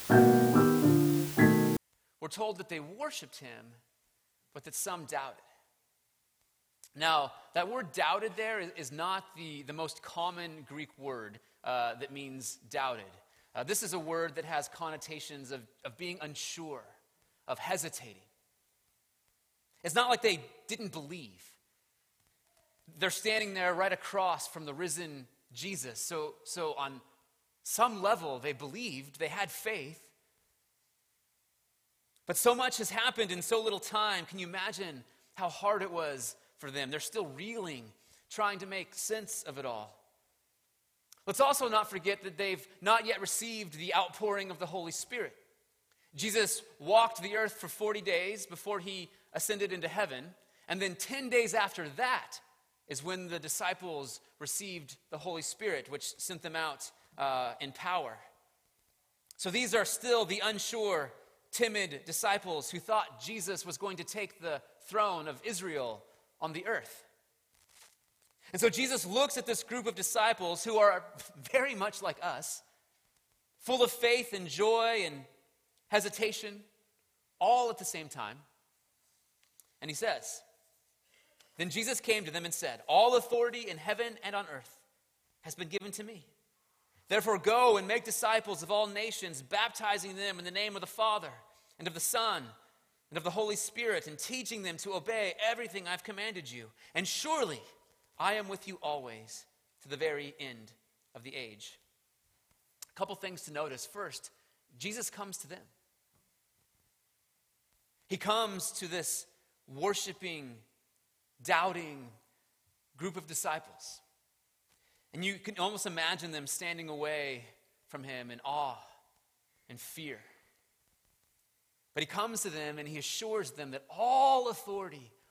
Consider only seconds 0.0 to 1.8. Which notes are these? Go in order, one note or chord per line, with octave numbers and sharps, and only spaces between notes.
G#1 B2 A#3 F#4 E5 G6
D#3 B3 G4 D6 E6
D3 F3
B2 D#3 A3 G#6 B6